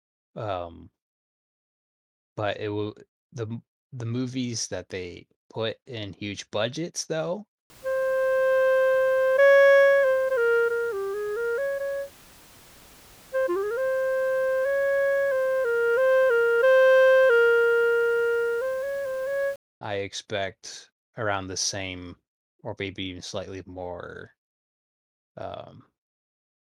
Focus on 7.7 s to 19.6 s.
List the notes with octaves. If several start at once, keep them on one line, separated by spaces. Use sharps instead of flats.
C5
C#5
C5
C5
A#4
A#4
G4
G#4
A#4
C#5
C#5
C5
F4
G4
G#4
A#4
C5
C#5
C5
A#4
C5
A#4
C5
A#4
C5
C#5
C5
C#5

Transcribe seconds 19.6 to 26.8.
i expect around the same or maybe even slightly more um,